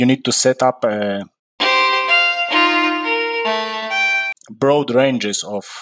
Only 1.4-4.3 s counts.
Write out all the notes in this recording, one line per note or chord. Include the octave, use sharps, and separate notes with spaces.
G4 C5
F5
D#4 F4
A#4
A3
G5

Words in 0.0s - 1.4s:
need to set up uh,